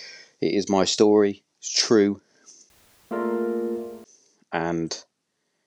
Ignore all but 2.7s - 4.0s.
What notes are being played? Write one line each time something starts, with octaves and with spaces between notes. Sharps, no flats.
A3 A#3 F4 G#4 A#4 D5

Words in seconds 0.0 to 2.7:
It is my story, it's true,